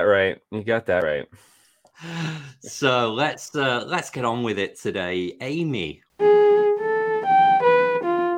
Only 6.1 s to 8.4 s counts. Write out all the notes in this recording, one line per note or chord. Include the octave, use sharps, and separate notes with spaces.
G#4
A4
G5
B4
F4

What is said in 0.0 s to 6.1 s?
right. You got that right. So let's uh, let's get on with it today, Amy.